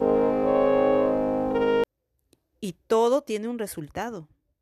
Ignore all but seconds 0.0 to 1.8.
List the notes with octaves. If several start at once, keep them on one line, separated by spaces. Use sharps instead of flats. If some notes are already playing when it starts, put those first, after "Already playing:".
Already playing: G#2 D#3 G#3 C4 A#4
C#5
A#4